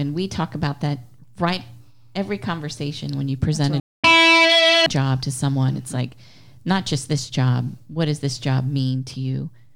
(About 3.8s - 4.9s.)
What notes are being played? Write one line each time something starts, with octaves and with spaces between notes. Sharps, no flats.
E4